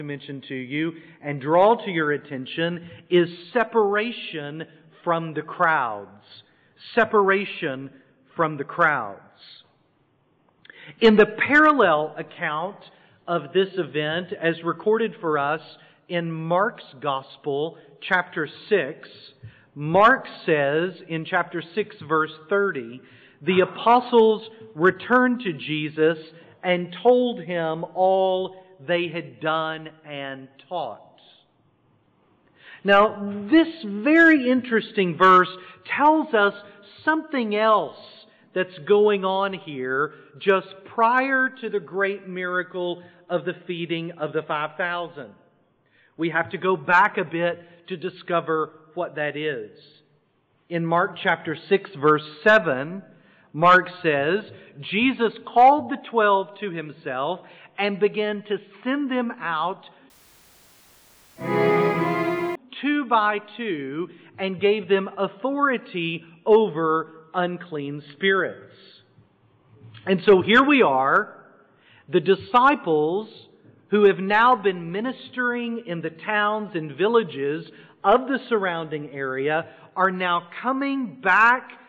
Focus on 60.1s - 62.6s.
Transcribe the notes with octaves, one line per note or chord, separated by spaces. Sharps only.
C3 E3 F3 G3 G#4
E4 F4